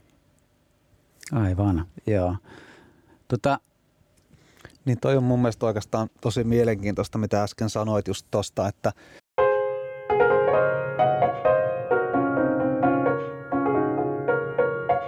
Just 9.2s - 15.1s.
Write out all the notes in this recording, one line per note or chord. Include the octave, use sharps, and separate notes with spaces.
G#4 C5
G#4
A#4
G#4 C5
C#5
C5 D#5
D#5 F#5
C#5 F5
C5 D#5
F#4 A#4
C#4 F4
C4 D#4
C4 D#4
C#4 F4
A#4 C#5
C#4 F4
G#4
D#4 F#4
F4 G#4
A#4 C#5
A#4 C#5
C#5 F5